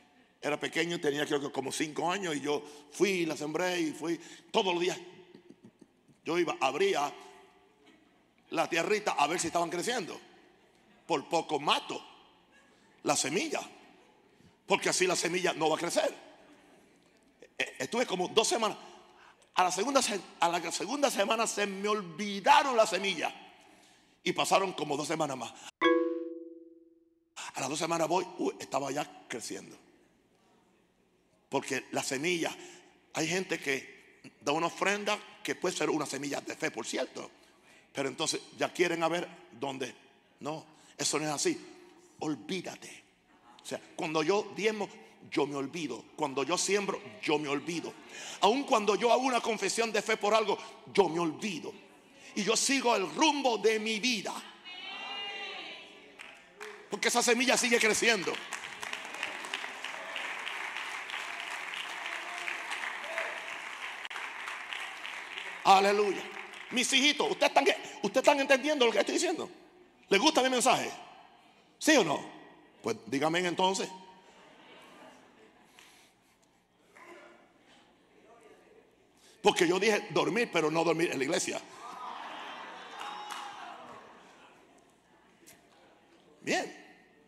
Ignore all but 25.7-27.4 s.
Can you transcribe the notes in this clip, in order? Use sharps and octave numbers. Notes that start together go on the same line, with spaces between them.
E4 F4 B4